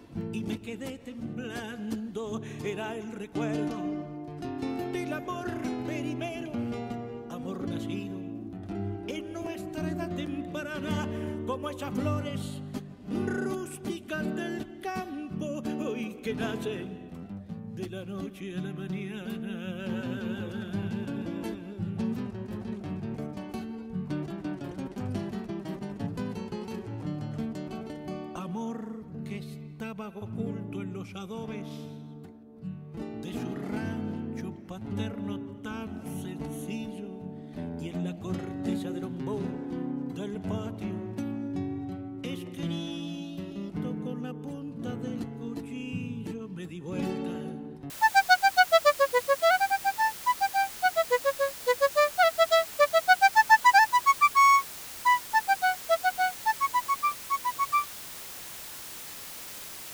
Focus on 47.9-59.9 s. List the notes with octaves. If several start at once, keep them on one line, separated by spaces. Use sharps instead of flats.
A5
G5
F#5
G5
F#5
E5
D5
C#5
B4
C#5
E5
F#5
G5
G5
G5
A5
B5
G5
G5
F#5
E5
B4
C#5
C#5
B4
C#5
D5
F#5
E5
E5
E5
D5
E5
F#5
G5
A5
A5
B5
G5
A5
B5
C#6
D6
C#6
B5
A5
G5
F#5
E5
F#5
F#5
A5
C#6
B5
C#6
D6
C#6
B5
C#6
D6